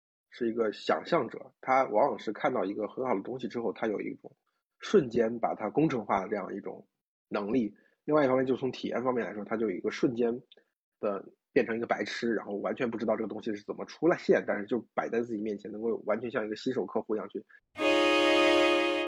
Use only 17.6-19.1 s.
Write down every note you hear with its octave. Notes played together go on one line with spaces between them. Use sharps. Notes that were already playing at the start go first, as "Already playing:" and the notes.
D#4 F4 G#4 C#5 D#5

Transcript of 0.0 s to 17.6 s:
是一个想象者，他往往是看到一个很好的东西之后，他有一种瞬间把它工程化的这样一种能力。另外一方面，就从体验方面来说，他就有一个瞬间的变成一个白痴，然后完全不知道这个东西是怎么出来现，但是就摆在自己面前，能够完全像一个新手客户一样去